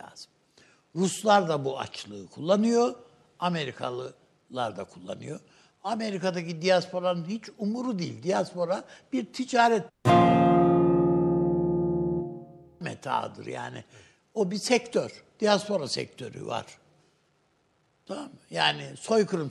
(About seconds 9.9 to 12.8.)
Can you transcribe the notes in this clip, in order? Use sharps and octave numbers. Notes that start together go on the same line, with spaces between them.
D#2 C#3 F3 A3 F4 F5